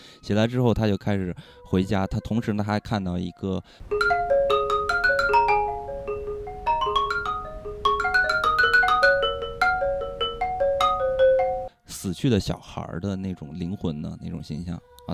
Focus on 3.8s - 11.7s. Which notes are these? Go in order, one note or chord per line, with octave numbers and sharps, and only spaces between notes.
G#4
F6
F5
C#5
G#4 D#6
G#4 D#6
F5 F6
F#6
C#5
F6
G#4 A#5
G#4 G#5
F5
C#5
G#4
G#4
F#5
D#5 A#5
G#4 C6
C#6
G#4 F6
F#5 D#6
D#5
G#4
G#4 C#6
F#5 F6
F#6
D#5
F6
A#4 D#6
A#4 F#6
F#6
F#5
D#6
C#5 F#6
A#4
A#4
F#5 F6
C#5
A#4
A#4
F#5
C#5
F#5 D#6
C5
C5
F#5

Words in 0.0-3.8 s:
起来之后，他就开始回家。他同时呢，还看到一个